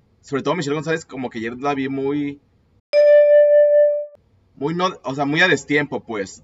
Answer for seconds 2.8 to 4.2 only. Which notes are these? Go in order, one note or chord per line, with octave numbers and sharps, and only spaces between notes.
D5